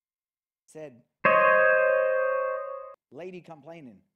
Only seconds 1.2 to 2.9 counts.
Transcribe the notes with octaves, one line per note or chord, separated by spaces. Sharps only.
C5 C#5 D#5